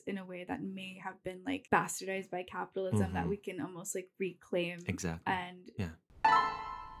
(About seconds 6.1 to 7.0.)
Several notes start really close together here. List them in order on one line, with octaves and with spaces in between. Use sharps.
A5 B5 E6 C6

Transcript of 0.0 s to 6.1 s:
in a way that may have been like bastardized by capitalism that Mhm. we can almost like reclaim Exactly. and Yeah.